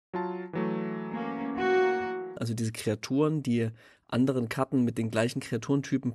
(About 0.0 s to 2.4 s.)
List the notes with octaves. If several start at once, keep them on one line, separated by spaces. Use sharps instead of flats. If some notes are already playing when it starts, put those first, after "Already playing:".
F#3 F4 A5
E3 F#3 A3
A#3 C#4
A#3 F#4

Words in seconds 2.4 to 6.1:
also diese Kreaturen, die anderen Karten mit den gleichen Kreaturentypen